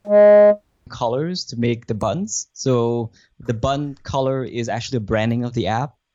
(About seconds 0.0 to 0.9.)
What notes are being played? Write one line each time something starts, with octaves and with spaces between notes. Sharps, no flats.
G#3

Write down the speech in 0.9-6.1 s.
colors to make the buttons. So the button color is actually a branding of the app.